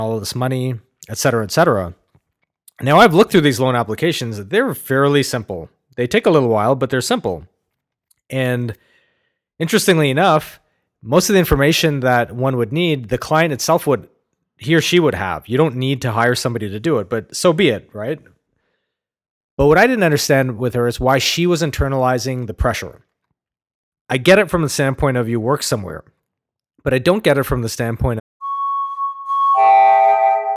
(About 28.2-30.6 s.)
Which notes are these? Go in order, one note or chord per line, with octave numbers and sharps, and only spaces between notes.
C#6
C#6
G#4 E5 G5 A5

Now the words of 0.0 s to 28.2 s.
all of this money, et cetera, et cetera. Now, I've looked through these loan applications. They're fairly simple. They take a little while, but they're simple. And interestingly enough, most of the information that one would need, the client itself would, he or she would have. You don't need to hire somebody to do it, but so be it, right? But what I didn't understand with her is why she was internalizing the pressure. I get it from the standpoint of you work somewhere, but I don't get it from the standpoint